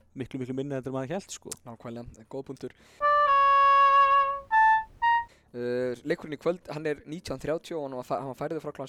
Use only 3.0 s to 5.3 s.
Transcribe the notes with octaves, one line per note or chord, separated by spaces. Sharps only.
D5
C#5
A5
A#5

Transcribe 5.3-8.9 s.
Uh, Leikurinn í kvöld, hann er 19.30 og hann var, færið frá kl.